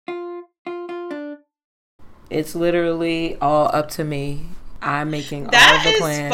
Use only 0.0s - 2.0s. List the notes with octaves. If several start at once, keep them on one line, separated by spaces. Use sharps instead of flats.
F4
F4
F4
D4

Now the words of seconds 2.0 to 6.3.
it's literally all up to me. I'm making That all the is plans.